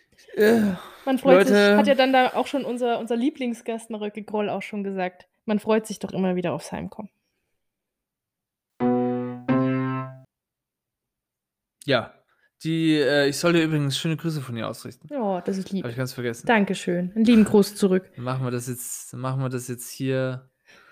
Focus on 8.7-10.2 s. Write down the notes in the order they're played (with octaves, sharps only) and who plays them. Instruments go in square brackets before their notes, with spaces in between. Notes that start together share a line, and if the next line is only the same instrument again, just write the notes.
[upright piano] B2 B3
C3 C4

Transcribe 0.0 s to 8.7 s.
Äh, Man freut sich, Leute. hat ja dann da auch schon unser, unser Lieblingsgast Maröcke Groll auch schon gesagt. Man freut sich doch immer wieder aufs Heimkommen.